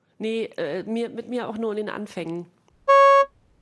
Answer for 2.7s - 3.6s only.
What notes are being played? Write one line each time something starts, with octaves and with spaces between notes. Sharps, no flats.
C#5